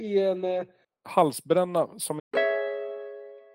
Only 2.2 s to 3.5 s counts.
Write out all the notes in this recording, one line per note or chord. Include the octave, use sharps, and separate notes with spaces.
G#4 C#5 E5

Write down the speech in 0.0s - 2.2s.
är en... eh, halsbränna som